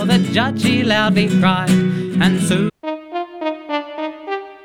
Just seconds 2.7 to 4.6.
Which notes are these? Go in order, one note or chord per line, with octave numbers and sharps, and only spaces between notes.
D#4
F4
D#4
D4
D#4
G4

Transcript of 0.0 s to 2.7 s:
the judge he loudly cried. And so